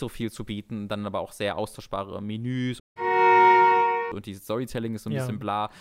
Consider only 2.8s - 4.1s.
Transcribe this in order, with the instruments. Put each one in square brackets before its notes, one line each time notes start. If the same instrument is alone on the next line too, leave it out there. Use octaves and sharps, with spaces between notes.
[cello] F#4 A#4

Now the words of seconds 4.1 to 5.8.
und dieses Storytelling ist so ein ja. bisschen bla,